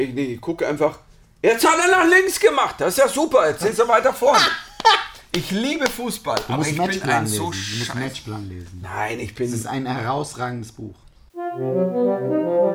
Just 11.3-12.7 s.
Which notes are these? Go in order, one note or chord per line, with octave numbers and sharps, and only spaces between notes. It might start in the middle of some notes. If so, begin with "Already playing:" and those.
F4
C3
F#3
B3
G3
C3
D#4
F3
G3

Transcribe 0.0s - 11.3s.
Ich, nee, ich gucke einfach, Jetzt hat er nach links gemacht. Das ist ja super. Jetzt sind sie weiter vorne. Ich liebe Fußball, Du aber musst ich bin Matchplan ein lesen. so du musst. Matchplan lesen. Nein, ich Das ist bin. ein herausragendes Buch.